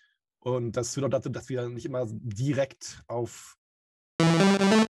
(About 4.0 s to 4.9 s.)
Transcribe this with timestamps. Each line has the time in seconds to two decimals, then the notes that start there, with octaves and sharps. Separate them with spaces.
4.20 E3
4.40 G3
4.60 G3
4.72 A3